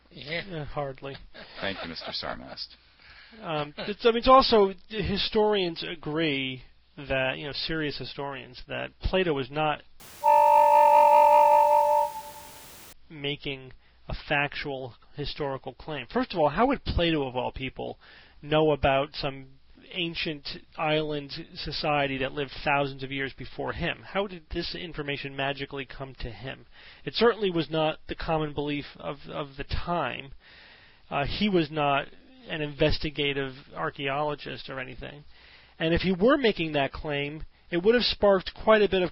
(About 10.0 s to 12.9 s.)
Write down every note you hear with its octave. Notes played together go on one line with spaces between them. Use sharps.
D5 A5 A#5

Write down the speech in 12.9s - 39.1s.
making a factual historical claim. First of all, how would Plato of all people know about some ancient island society that lived thousands of years before him? How did this information magically come to him? It certainly was not the common belief of of the time. Uh, he was not an investigative archaeologist or anything. And if he were making that claim, it would have sparked quite a bit of